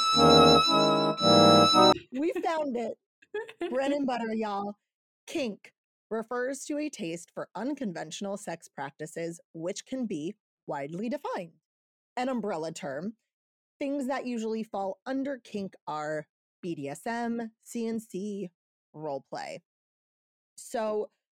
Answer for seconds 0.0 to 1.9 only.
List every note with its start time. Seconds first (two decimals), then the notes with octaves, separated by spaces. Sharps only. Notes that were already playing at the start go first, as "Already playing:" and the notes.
Already playing: E6
0.14 E2 D#3 A#3 C#4
0.67 D#3 G#3 C#4 E4
1.20 G#2 E3 G3 A#3 E6
1.74 B2 G3 B3 D#4